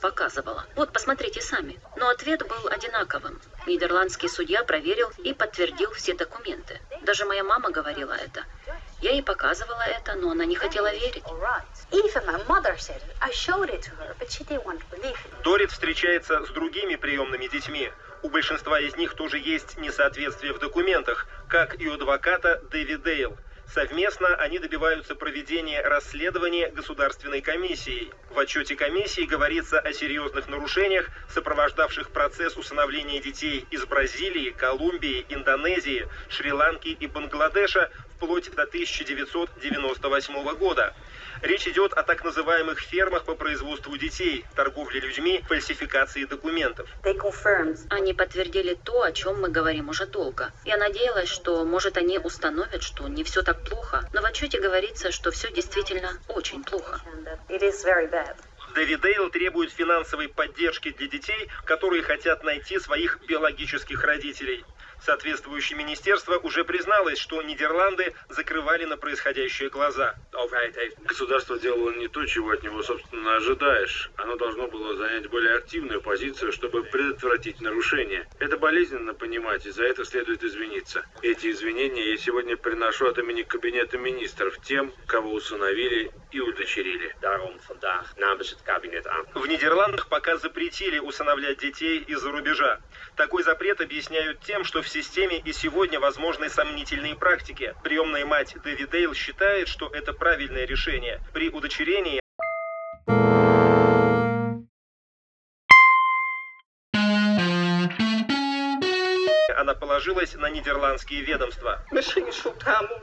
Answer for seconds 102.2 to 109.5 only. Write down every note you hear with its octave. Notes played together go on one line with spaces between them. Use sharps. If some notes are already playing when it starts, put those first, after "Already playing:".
E5 D#6 C7
E2 A#2 G#3 A#3 A4
C6
G#3
F3
A3
C#4
F#4
D#5